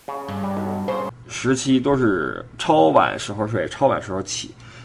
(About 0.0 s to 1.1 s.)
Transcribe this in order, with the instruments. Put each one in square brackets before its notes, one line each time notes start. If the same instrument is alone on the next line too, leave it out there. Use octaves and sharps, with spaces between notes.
[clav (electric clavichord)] C#3
[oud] G2
[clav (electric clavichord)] G3
B1
[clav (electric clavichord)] C#3 [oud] C5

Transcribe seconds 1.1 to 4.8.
时期都是超晚时候睡，超晚时候起，